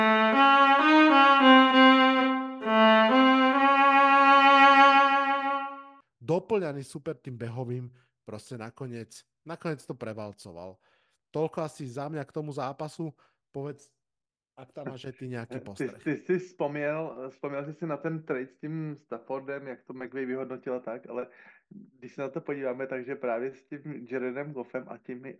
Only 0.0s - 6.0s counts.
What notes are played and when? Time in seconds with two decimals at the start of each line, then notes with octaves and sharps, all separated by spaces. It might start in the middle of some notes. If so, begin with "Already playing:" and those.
Already playing: A3
0.35 C#4
0.81 D#4
1.12 C#4
1.43 C4
1.73 C4
2.65 A3
3.12 C4
3.58 C#4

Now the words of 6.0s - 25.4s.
doplňaný super tým behovým proste nakoniec, nakoniec to prevalcoval. Toľko asi za mňa k tomu zápasu. Povedz, ak tam máš ty nějaký postreh. Ty, ty jsi vzpomněl, vzpomněl jsi si na ten trade s tím Staffordem, jak to McVay vyhodnotil tak, ale když se na to podíváme, takže právě s tím Jaredem Goffem a tím,